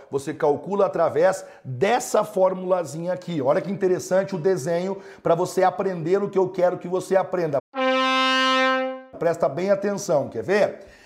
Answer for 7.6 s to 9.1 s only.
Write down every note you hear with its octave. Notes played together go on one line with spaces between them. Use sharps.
C4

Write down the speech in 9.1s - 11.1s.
Presta bem atenção, quer ver?